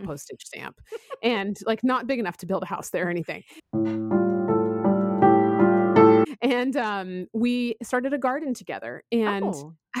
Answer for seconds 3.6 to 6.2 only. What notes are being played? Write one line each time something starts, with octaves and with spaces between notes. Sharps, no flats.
A2
G3 F4
A2 A4
G3
A2 G4
G3 F4
A2 A4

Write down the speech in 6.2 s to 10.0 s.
And um, we started a garden together, and oh